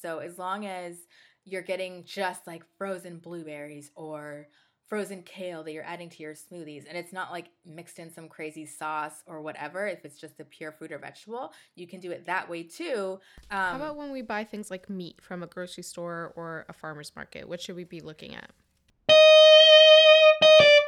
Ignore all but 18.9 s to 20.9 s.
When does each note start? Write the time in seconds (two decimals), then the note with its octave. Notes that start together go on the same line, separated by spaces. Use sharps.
19.09 D#5
20.42 D#5
20.60 D5